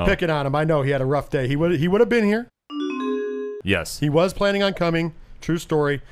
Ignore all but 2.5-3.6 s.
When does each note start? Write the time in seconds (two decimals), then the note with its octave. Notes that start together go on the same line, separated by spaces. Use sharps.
2.70 D4
2.80 F#4
2.90 C4
3.00 G#4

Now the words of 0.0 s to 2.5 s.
Picking on him. I know he had a rough day. He would he would have been here.